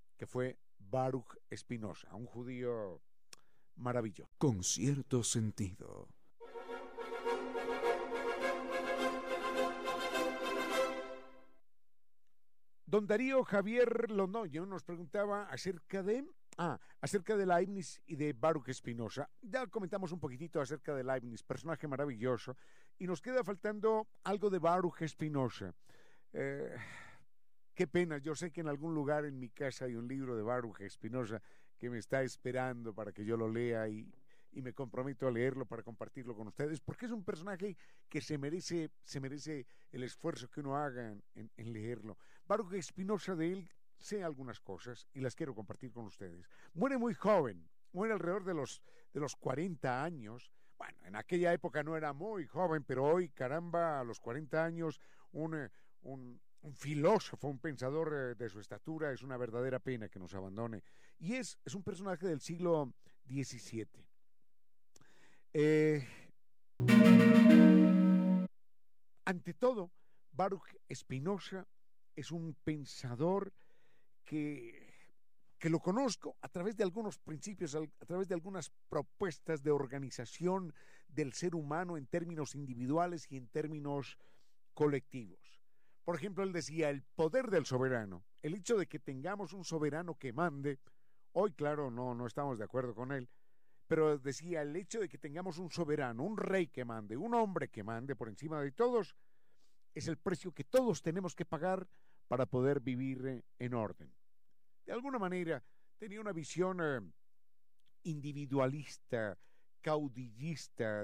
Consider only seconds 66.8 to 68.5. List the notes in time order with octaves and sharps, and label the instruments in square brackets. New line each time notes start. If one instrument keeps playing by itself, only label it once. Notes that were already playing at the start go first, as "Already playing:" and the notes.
Already playing: [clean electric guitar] B1
[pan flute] G#3 [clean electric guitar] A#3
[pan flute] F#3 [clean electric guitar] A#3
[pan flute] G#3 [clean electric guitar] A#3
[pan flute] G#3 [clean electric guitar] A#3
[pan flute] F#3 [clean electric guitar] D#4